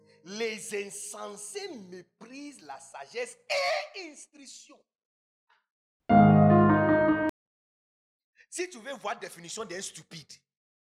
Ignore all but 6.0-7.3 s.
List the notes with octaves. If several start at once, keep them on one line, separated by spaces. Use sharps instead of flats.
G#2 D#3 G#3 F5
D#5
F4
D#4
D#4
D#4